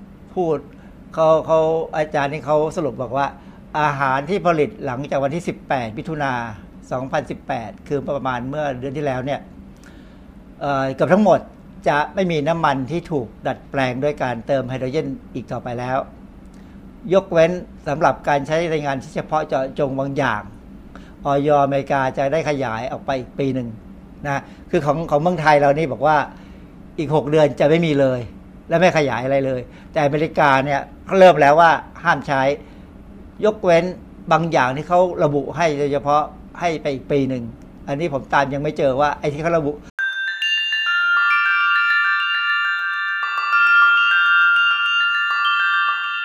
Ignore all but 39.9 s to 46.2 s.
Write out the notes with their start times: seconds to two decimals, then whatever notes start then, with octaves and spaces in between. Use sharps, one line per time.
39.99 G6
40.13 G6
40.28 A6
40.42 F7
40.58 A6
40.72 A6
40.86 F6
41.01 F6
41.17 D6
41.31 D7
41.46 G6
41.61 F7
41.76 A6
41.90 A6
42.04 G6
42.20 F7
42.35 A6
42.50 A6
42.65 G6
42.79 G6
42.94 G6
43.08 G6
43.23 D6
43.38 D6
43.53 F6
43.67 F6
43.82 D6
43.97 F7
44.11 G6
44.26 G6
44.42 G6
44.56 F7
44.71 F6
44.86 F7
45.00 A6
45.15 A6
45.31 D6
45.45 G7
45.60 G6
45.74 G6
45.89 D6
46.04 F7